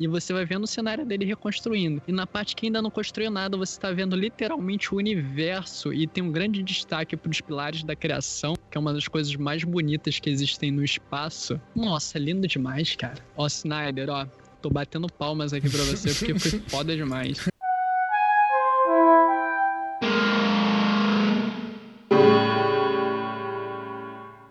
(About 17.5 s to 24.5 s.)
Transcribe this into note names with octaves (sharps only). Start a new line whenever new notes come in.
F#5
G#5
C5
E4
G5
G#3 A#3
A2 C#3 G3